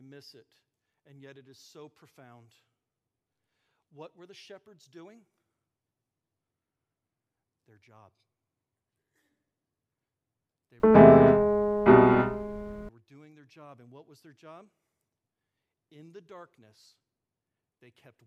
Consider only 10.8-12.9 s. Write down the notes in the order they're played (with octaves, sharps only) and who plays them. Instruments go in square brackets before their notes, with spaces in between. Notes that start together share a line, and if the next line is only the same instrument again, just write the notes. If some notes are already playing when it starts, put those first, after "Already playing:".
[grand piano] A3
[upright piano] E2 C3 E3 A3 [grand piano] G#3
[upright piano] C2 B2 G3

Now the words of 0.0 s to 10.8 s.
miss it, and yet it is so profound. What were the shepherds doing? Their job. They